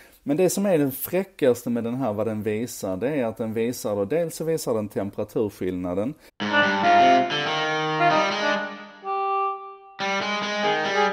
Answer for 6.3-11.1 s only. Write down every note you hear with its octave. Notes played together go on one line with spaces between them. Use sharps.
G#2
D4
G2
G#2 F4
C3
D3
D#3
F4
G3 D#4
G#3
D4
G4
G3
G#3
G#3
D#3 G#4
G3
G#4